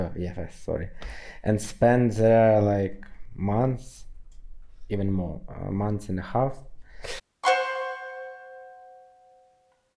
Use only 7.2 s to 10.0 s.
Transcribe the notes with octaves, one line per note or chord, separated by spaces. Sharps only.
C5 F#5 C6 C#6